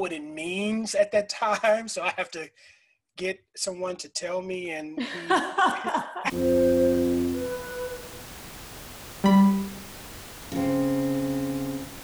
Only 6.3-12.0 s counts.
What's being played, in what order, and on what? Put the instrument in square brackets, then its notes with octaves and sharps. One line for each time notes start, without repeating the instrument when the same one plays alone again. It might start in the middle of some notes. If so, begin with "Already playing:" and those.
[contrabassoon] F2 [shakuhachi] C5
[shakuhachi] B4
[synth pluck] G3 B5
[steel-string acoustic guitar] C#3 C4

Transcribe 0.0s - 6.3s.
what it means at that time. So I have to get someone to tell me. And,